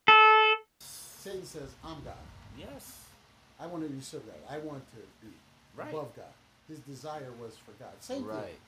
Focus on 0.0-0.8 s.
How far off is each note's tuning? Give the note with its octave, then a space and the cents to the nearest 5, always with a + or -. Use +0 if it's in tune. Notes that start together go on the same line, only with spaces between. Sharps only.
A4 -20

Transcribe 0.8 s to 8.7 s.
Satan says, I'm God. Yes. I want to usurp that. I want to be Right. above God. His desire was for God. Same Right, thing.